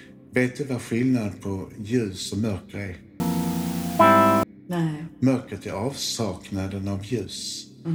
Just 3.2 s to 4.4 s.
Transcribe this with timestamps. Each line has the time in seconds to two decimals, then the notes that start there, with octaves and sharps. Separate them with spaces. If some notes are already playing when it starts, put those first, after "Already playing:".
Already playing: F2 E3 A#3
3.99 G#2 G3 C4 E4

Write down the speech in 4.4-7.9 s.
Nej. Mörkret är avsaknaden av ljus.